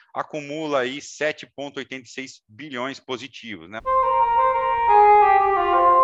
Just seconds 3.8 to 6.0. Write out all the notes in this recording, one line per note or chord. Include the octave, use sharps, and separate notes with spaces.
C5
A#4
A#4
C5
A#4
G#4
G4
G4
F4
C5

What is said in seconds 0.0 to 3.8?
acumula aí 7,86 bilhões positivos, né?